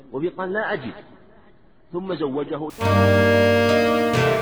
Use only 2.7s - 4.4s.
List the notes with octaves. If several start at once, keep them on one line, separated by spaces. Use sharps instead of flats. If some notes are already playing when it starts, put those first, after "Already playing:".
G2 A#3 D#4
D#4
C3 E3 A3